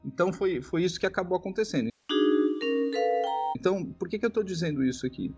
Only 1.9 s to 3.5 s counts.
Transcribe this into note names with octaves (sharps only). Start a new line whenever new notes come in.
D4 D#4 F#4 G#4
C#4 A#4
A4 B4 F5
G5 A#5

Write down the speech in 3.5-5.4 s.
Então, por que, que eu tô dizendo isso aqui?